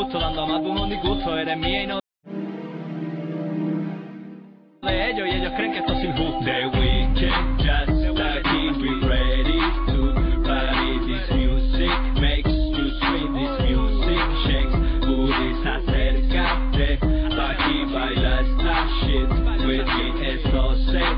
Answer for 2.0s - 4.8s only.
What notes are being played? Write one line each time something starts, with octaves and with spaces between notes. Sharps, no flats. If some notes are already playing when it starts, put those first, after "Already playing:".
D3 E3 G3 A#3 D#4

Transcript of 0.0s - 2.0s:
gusto, dando más de un disgusto, eres mía y no